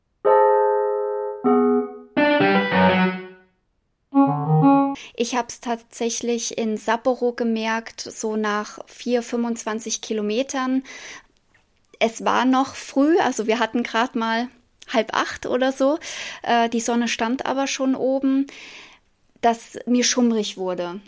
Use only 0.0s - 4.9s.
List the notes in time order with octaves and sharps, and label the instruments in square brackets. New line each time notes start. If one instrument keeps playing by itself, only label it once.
[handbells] G#4 A4 C5 D#5 A5
B3 G#4 F#5
[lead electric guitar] D4
G3
B4
F#2
F#3
[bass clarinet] C#4
D3
D#3
C#4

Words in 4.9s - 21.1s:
Ich habe es tatsächlich in Sapporo gemerkt, so nach 4, 25 Kilometern. Es war noch früh, also wir hatten gerade mal halb acht oder so. Äh, die Sonne stand aber schon oben dass mir schummrig wurde.